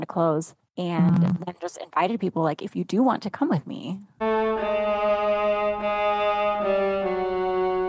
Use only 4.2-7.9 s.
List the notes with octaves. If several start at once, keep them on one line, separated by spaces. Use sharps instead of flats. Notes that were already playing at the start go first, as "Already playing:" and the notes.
Already playing: A3
G#3
G#3
G3
F#3